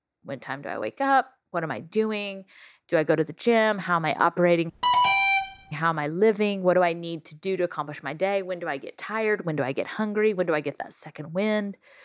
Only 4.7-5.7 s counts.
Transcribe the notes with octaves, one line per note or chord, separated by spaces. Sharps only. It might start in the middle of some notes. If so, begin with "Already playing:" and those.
B5
B5
G5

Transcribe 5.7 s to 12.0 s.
How am I living? What do I need to do to accomplish my day? When do I get tired? When do I get hungry? When do I get that second wind?